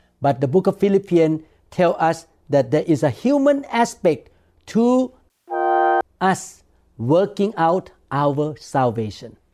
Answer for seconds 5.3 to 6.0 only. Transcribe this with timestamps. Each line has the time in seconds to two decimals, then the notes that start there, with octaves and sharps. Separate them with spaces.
5.51 F4 A#4 D#5 G5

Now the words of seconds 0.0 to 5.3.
But the book of Philippians tell us that there is a human aspect to